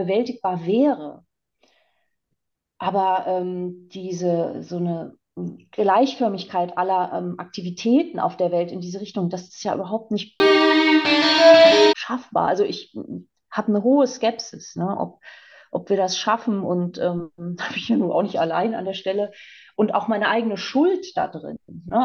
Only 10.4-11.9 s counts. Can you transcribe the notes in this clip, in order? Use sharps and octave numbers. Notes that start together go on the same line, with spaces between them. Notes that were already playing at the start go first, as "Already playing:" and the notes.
Already playing: D#4 G4
D4
D#4
E4
E4
D4
D#4 G#4